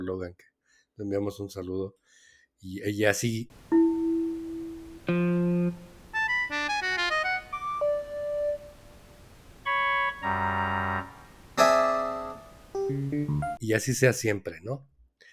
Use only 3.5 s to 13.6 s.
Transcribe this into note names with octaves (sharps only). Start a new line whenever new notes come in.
E4
F3
A5
B5
D4
G#5
F#4
F4
D#5
F#5
D6
D5
C#5 B5 C#6
F#2 G3 A#5
C4 D4 G#4 D5 E5
G4
C#3
D3
D2
F5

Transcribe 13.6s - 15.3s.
y así sea siempre, ¿no?